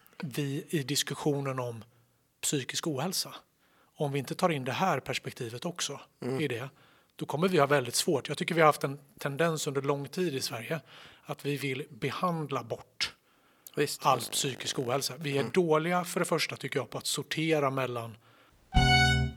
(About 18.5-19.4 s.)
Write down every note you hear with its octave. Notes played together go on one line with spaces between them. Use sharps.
D2 C3 F#5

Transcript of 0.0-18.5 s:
vi i diskussionen om psykisk ohälsa, om vi inte tar in det här perspektivet också mm. i det, då kommer vi ha väldigt svårt. Jag tycker vi har haft en tendens under lång tid i Sverige att vi vill behandla bort Visst, all psykisk ohälsa. Vi är mm. dåliga för det första tycker jag på att sortera mellan